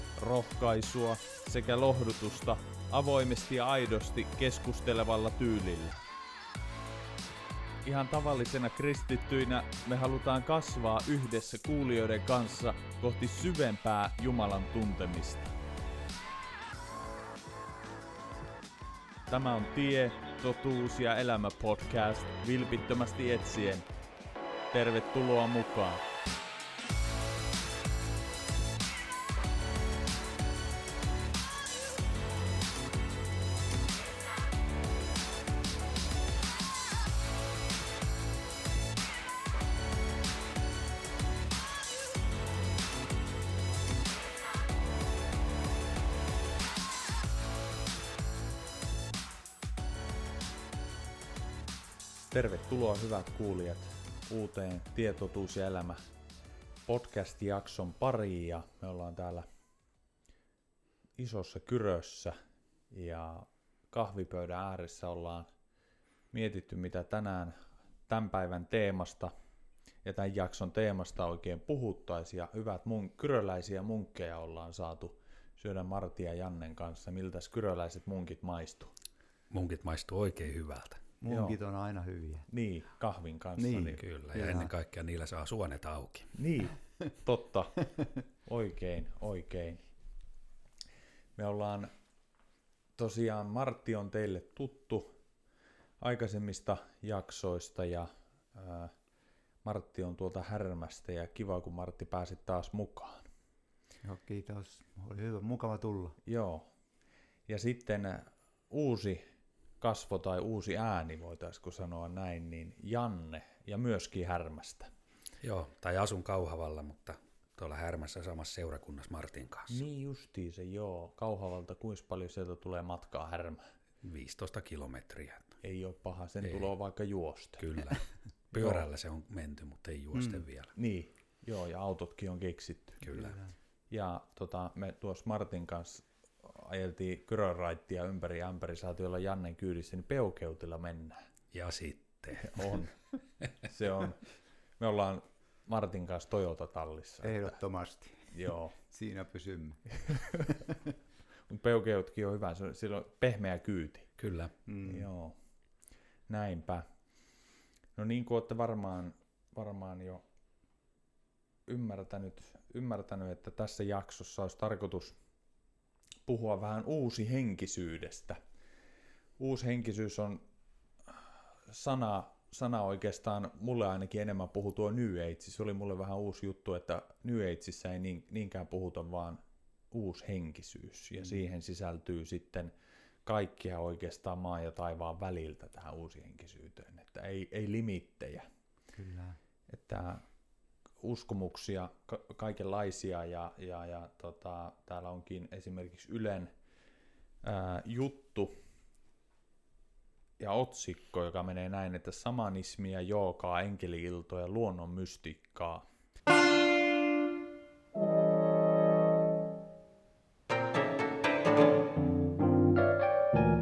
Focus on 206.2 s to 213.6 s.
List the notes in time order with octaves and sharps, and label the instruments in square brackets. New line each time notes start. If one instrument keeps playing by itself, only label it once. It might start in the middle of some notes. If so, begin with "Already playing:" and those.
[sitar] D4 F4
[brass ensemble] E3 G3 C#4 A4 C#5 D#5
[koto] A#2 C4 A#4 G5
C#3 A#3 D#4 E5 A5
A#3 F#4 A4
D4 E4 B4 C5 G5 A#5
A2 G3 G#3 D4 F#4
D3 E3 B3 C#4
[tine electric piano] F2 D3
G2 D#3 C4 F4
B4 C#5 D5 E5 F5 F6
C#5 D5 G5
D2 A#2 E3 A#4 G#5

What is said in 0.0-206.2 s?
rohkaisua sekä lohdutusta avoimesti ja aidosti keskustelevalla tyylillä. Ihan tavallisena kristittyinä me halutaan kasvaa yhdessä kuulijoiden kanssa kohti syvempää Jumalan tuntemista. Tämä on Tie, totuus ja elämä podcast vilpittömästi etsien. Tervetuloa mukaan. Tervetuloa hyvät kuulijat uuteen Tietotuus ja elämä podcast-jakson pariin ja me ollaan täällä isossa kyrössä ja kahvipöydän ääressä ollaan mietitty mitä tänään tämän päivän teemasta ja tämän jakson teemasta oikein puhuttaisiin ja hyvät mun, kyröläisiä munkkeja ollaan saatu syödä Martti ja Jannen kanssa. Miltä kyröläiset munkit maistuu? Munkit maistuu oikein hyvältä. Munkit on aina hyviä. Niin, kahvin kanssa. Niin. niin Kyllä, ja Kyllä. ennen kaikkea niillä saa suonet auki. Niin, totta. Oikein, oikein. Me ollaan, tosiaan Martti on teille tuttu aikaisemmista jaksoista ja ää, Martti on tuolta Härmästä ja kiva kun Martti pääsit taas mukaan. Joo, kiitos. Oli hyvä, mukava tulla. Joo. Ja sitten uusi kasvo tai uusi ääni, voitaisiko sanoa näin, niin Janne ja myöskin Härmästä. Joo, tai asun Kauhavalla, mutta tuolla Härmässä samassa seurakunnassa Martin kanssa. Niin justiin se, joo. Kauhavalta, kuinka paljon sieltä tulee matkaa Härmään? 15 kilometriä. Ei ole paha, sen Ei. tulee vaikka juosta. Kyllä. Pyörällä se on menty, mutta ei juosten mm. vielä. Niin, joo, ja autotkin on keksitty. Kyllä. Ja tota, me tuossa Martin kanssa ajeltiin kyröraittia ympäri ämpäri, saatiin olla Jannen kyydissä, niin peukeutilla mennään. Ja sitten. On. Se on. Me ollaan Martin kanssa Toyota-tallissa. Ehdottomasti. Joo. Siinä pysymme. Mutta peukeutkin on hyvä, se on, sillä on pehmeä kyyti. Kyllä. Mm. Joo, näinpä. No niin kuin olette varmaan, varmaan jo ymmärtänyt, ymmärtänyt, että tässä jaksossa olisi tarkoitus puhua vähän uusi henkisyydestä. Uusi henkisyys on sana sana oikeastaan mulle ainakin enemmän puhuu tuo New Age. Se oli mulle vähän uusi juttu, että New Ageissa ei niin, niinkään puhuta vaan uushenkisyys. Ja mm. siihen sisältyy sitten kaikkia oikeastaan maan ja taivaan väliltä tähän uusihenkisyyteen. Että ei, ei limittejä. Kyllä. Että uskomuksia ka- kaikenlaisia ja, ja, ja tota, täällä onkin esimerkiksi Ylen ää, juttu ja otsikko, joka menee näin, että samanismia, jookaa, enkeliiltoja, luonnon mystiikkaa,